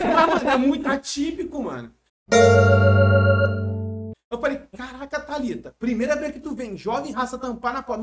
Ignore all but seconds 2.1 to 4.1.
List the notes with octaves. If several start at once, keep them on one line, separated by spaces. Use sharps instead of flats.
G2 A3 A#4 C#5 F5 A#5 F6